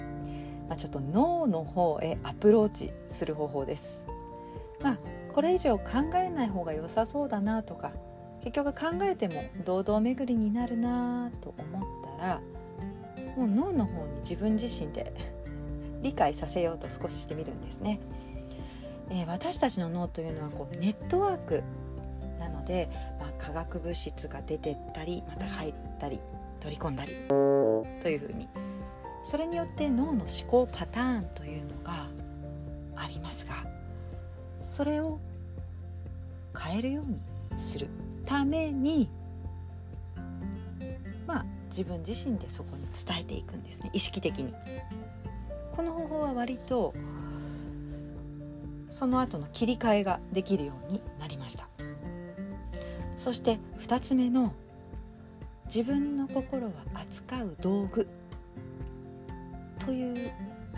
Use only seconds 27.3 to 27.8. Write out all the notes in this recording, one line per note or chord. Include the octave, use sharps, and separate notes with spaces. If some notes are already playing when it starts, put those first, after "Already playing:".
Already playing: C#3
A2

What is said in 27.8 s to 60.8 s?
というふうにそれによって脳の思考パターンというのがありますがそれを変えるようにするために自分自身でそこに伝えていくんですね意識的に。この方法は割とその後の切り替えができるようになりました そして2つ目の 自分の心は扱う道具という